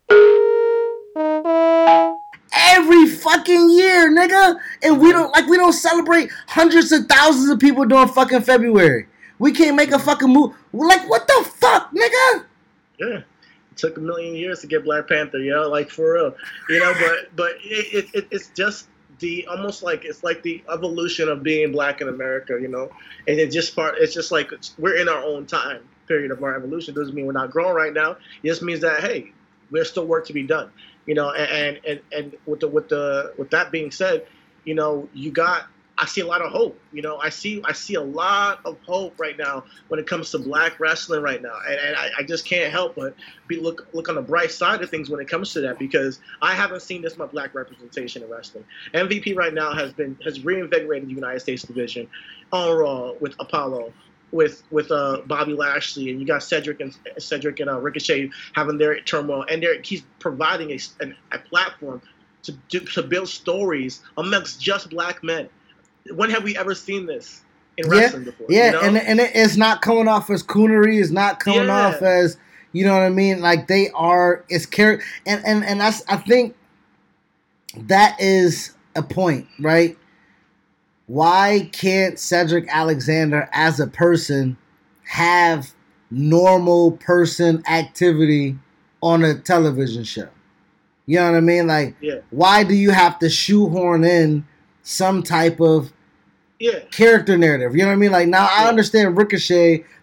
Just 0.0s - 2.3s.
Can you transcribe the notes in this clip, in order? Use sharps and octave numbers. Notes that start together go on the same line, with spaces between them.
G#4 A#4
D#4
E4
G#5